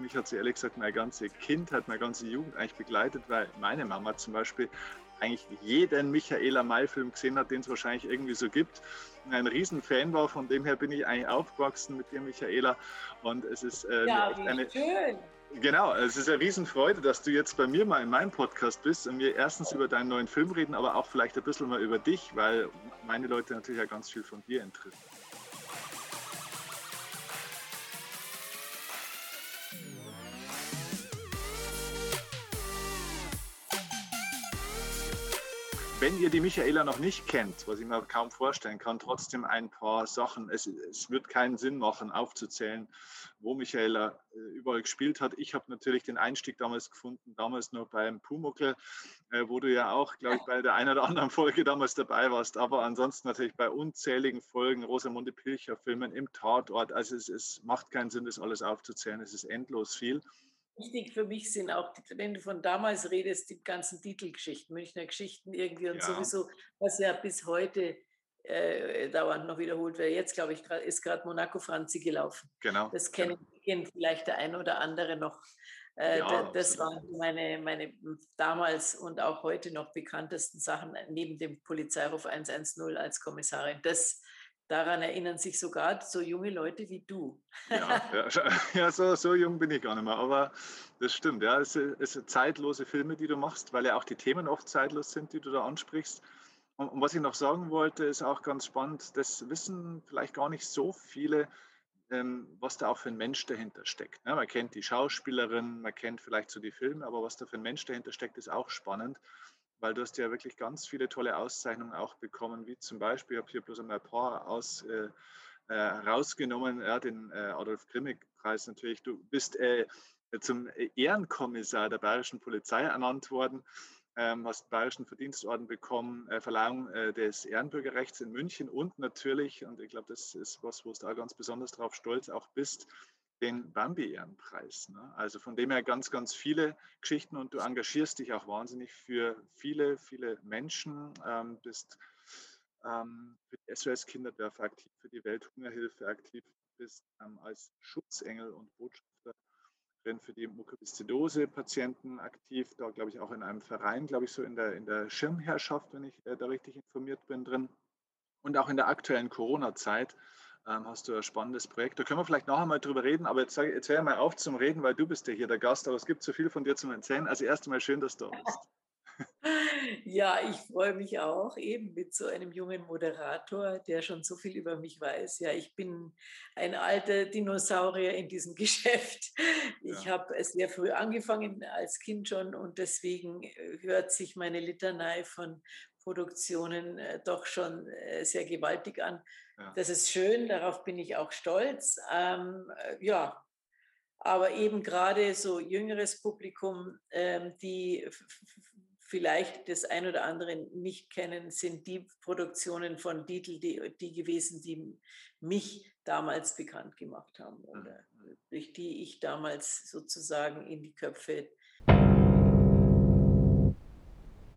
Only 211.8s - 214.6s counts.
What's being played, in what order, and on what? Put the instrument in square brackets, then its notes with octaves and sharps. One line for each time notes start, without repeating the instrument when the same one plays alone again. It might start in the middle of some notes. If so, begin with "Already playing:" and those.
[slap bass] G1 C2 F#2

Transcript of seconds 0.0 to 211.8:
Mich hat sie ehrlich gesagt meine ganze Kindheit, meine ganze Jugend eigentlich begleitet, weil meine Mama zum Beispiel eigentlich jeden Michaela May-Film gesehen hat, den es wahrscheinlich irgendwie so gibt. Ein Riesenfan war, von dem her bin ich eigentlich aufgewachsen mit dir, Michaela. Und es ist äh, ja, eine, schön. Genau, es ist eine Riesenfreude, dass du jetzt bei mir mal in meinem Podcast bist und wir erstens über deinen neuen Film reden, aber auch vielleicht ein bisschen mal über dich, weil meine Leute natürlich ja ganz viel von dir interessieren. Wenn ihr die Michaela noch nicht kennt, was ich mir kaum vorstellen kann, trotzdem ein paar Sachen. Es, es wird keinen Sinn machen, aufzuzählen, wo Michaela äh, überall gespielt hat. Ich habe natürlich den Einstieg damals gefunden, damals nur beim Pumuckel, äh, wo du ja auch, glaube ich, bei der einen oder anderen Folge damals dabei warst. Aber ansonsten natürlich bei unzähligen Folgen, Rosamunde Pilcher Filmen im Tatort. Also es, es macht keinen Sinn, das alles aufzuzählen. Es ist endlos viel. Wichtig für mich sind auch, wenn du von damals redest, die ganzen Titelgeschichten, Münchner Geschichten irgendwie und ja. sowieso, was ja bis heute äh, dauernd noch wiederholt wird. Jetzt, glaube ich, ist gerade Monaco Franzi gelaufen. Genau. Das kennt genau. vielleicht der ein oder andere noch. Äh, ja, das waren meine, meine damals und auch heute noch bekanntesten Sachen neben dem Polizeiruf 110 als Kommissarin. Das Daran erinnern sich sogar so junge Leute wie du. Ja, ja, ja so, so, jung bin ich gar nicht mehr, aber das stimmt. Ja, es, sind zeitlose Filme, die du machst, weil ja auch die Themen oft zeitlos sind, die du da ansprichst. Und, und was ich noch sagen wollte, ist auch ganz spannend, das wissen vielleicht gar nicht so viele, ähm, was da auch für ein Mensch dahinter steckt. Ja, man kennt die Schauspielerin, man kennt vielleicht so die Filme, aber was da für ein Mensch dahinter steckt, ist auch spannend weil du hast ja wirklich ganz viele tolle Auszeichnungen auch bekommen, wie zum Beispiel, ich habe hier bloß einmal ein paar aus, äh, äh, rausgenommen, ja, den äh, Adolf Grimmig-Preis natürlich. Du bist äh, zum Ehrenkommissar der Bayerischen Polizei ernannt worden, ähm, hast den Bayerischen Verdienstorden bekommen, äh, Verleihung des Ehrenbürgerrechts in München und natürlich, und ich glaube, das ist was, wo du da ganz besonders drauf stolz auch bist, den Bambi-Ehrenpreis. Ne? Also von dem her ganz, ganz viele Geschichten und du engagierst dich auch wahnsinnig für viele, viele Menschen, ähm, bist ähm, für die SOS Kinderdörfer aktiv, für die Welthungerhilfe aktiv, bist ähm, als Schutzengel und Botschafterin für die Mukoviszidose-Patienten aktiv, da glaube ich auch in einem Verein, glaube ich so in der, in der Schirmherrschaft, wenn ich äh, da richtig informiert bin, drin. Und auch in der aktuellen Corona-Zeit ähm, hast du ein spannendes Projekt. Da können wir vielleicht noch einmal drüber reden, aber jetzt, jetzt hör mal auf zum Reden, weil du bist ja hier der Gast, aber es gibt so viel von dir zum Erzählen. Also erst einmal schön, dass du da bist. Ja, ich freue mich auch eben mit so einem jungen Moderator, der schon so viel über mich weiß. Ja, ich bin ein alter Dinosaurier in diesem Geschäft. Ich ja. habe es sehr früh angefangen als Kind schon und deswegen hört sich meine Litanei von Produktionen äh, doch schon äh, sehr gewaltig an. Ja. Das ist schön, darauf bin ich auch stolz. Ähm, äh, ja, aber eben gerade so jüngeres Publikum, ähm, die vielleicht das ein oder andere nicht kennen, sind die Produktionen von Dietl, die, die gewesen, die mich damals bekannt gemacht haben oder durch die ich damals sozusagen in die Köpfe